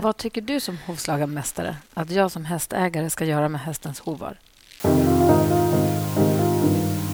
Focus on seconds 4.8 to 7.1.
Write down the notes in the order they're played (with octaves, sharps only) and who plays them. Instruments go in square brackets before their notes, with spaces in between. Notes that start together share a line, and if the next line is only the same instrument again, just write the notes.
[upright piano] F2 C3 D#3 G4
F4
F4
G#2 D#3 D#4
F4
G#2 D#3
G#2 D#3 G4
F4
G2 D#3